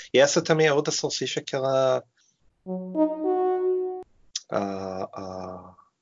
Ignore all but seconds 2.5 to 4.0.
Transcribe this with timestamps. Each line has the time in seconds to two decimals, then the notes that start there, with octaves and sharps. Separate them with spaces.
2.67 F#3
2.96 D#4
3.25 F#4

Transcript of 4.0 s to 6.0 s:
a, a,